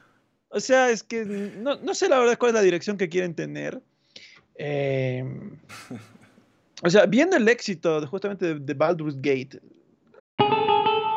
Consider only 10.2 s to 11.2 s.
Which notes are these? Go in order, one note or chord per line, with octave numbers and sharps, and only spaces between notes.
G#4
A4
G#4
A4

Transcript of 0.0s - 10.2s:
O sea, es que no, no sé la verdad cuál es la dirección que quieren tener. Eh, o sea, viendo el éxito de, justamente de, de Baldur's Gate,